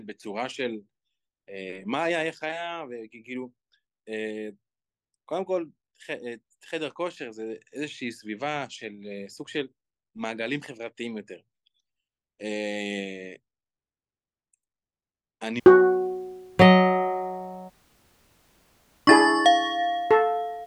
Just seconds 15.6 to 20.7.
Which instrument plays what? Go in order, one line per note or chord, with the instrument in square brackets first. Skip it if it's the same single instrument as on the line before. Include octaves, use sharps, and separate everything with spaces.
[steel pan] F#4
[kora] F#3 D#5
[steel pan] D4 E4 G#4 [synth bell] C#6 A6
[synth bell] F5
[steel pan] A4